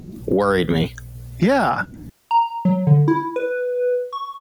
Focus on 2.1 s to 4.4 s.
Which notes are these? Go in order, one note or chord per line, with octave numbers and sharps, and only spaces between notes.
A#5
F#3
D3
E4
B4
C#6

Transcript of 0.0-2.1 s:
Worried me. Yeah.